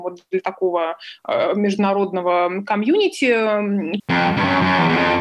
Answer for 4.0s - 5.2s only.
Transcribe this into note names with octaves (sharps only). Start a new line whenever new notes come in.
F2
G2
F#2
F#2
E2
E2
F2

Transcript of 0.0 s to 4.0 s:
вот для такого э, международного комьюнити